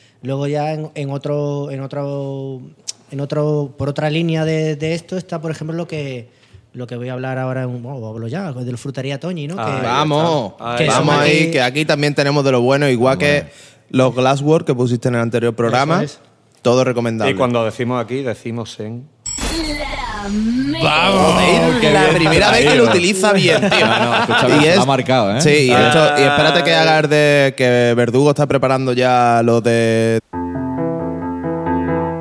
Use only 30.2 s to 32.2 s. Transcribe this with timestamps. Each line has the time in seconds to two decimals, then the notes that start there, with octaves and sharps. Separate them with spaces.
30.33 F2
30.55 C3
30.78 E3
30.99 F2
31.22 F2
31.43 E3
31.66 F2
31.88 E3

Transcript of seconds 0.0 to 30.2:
Luego ya en, en otro, en otro, en otro, por otra línea de, de esto está, por ejemplo, lo que lo que voy a hablar ahora, en- bueno, hablo ya, de la frutería Toñi, ¿no? Que- Ahí Vamos, Que vamos ahí, aquí- que aquí también tenemos de lo bueno, igual que los Glasswork que pusiste en el anterior programa. Eso Todo recomendable. Y cuando decimos aquí, decimos en. Joder, la primera vez que lo utiliza bien, tío. No, no, escúchame, se lo ha marcado, ¿eh? Sí, y, esto- y espérate que hagas de que Verdugo está preparando ya lo de,